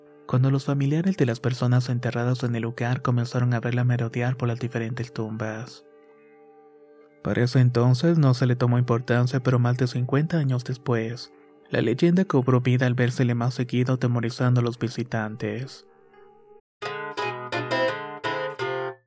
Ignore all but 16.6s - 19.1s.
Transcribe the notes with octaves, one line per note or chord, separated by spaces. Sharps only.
D3 G#3
B2 G#3 E4 G#4
B2 G#3 D4 F4
C4 E4
D3 G#3
D3 G#3 C4 E4
C3 F3 A3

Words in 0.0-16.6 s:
cuando los familiares de las personas enterradas en el lugar comenzaron a verla merodear por las diferentes tumbas. Para ese entonces no se le tomó importancia, pero más de 50 años después, la leyenda cobró vida al vérsele más seguido atemorizando a los visitantes.